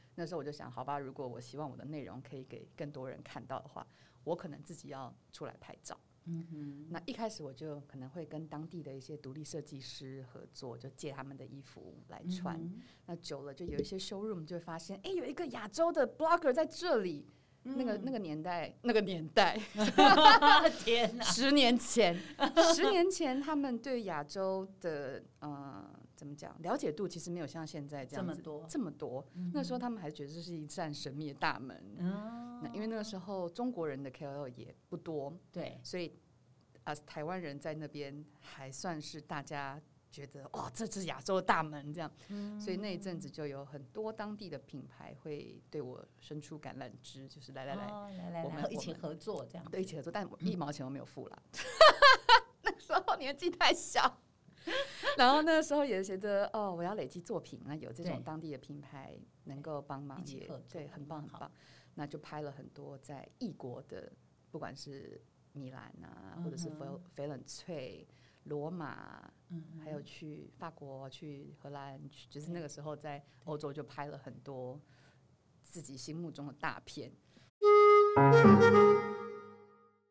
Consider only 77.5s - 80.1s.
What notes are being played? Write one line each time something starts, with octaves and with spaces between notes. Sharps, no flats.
G#4
C#3
A#4
G#2 G4
A#4
G#4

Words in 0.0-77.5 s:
那时候我就想，好吧，如果我希望我的内容可以给更多人看到的话，我可能自己要出来拍照。嗯哼。那一开始我就可能会跟当地的一些独立设计师合作，就借他们的衣服来穿。那久了就有一些 showroom 就会发现，哎，有一个亚洲的 blogger 在这里。那个那个年代，那个年代，天哪！十年前，十年前，他们对亚洲的呃，怎么讲，了解度其实没有像现在这样子多这么多。那时候他们还觉得这是一扇神秘的大门。那因为那个时候中国人的 KOL 也不多，对，所以 啊，台湾人在那边还算是大家。觉得哦，这是亚洲的大门，这样，所以那一阵子就有很多当地的品牌会对我伸出橄榄枝，就是来来来，来来，我们一起合作这样，对，一起合作，但我一毛钱都没有付了，那时候年纪太小，然后那个时候也觉得哦，我要累积作品啊，有这种当地的品牌能够帮忙，也对，很棒很棒，那就拍了很多在异国的，不管是米兰啊，或者是翡翡冷翠。罗马，嗯，还有去法国、去荷兰，就是那个时候在欧洲就拍了很多自己心目中的大片。